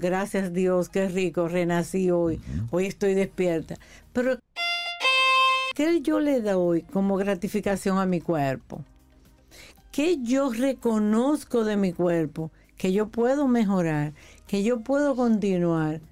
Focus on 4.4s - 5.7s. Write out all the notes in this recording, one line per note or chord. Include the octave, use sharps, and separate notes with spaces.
F5
C5 C6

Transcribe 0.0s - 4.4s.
gracias Dios, qué rico, renací hoy, hoy estoy despierta, pero